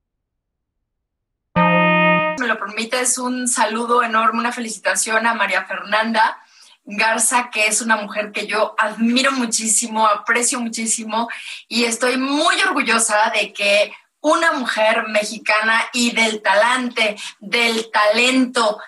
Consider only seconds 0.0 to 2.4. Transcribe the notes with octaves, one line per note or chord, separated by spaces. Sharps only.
F3 D#4